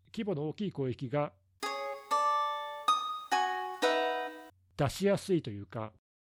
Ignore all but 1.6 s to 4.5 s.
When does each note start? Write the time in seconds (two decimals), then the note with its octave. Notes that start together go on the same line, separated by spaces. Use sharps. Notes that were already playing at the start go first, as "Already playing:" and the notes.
1.63 G#4 C#5
2.11 A4 D5
2.88 D#6
3.32 F#4 G#5 C#6
3.82 D#4 B4 E5 F#5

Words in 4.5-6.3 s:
出しやすいというか、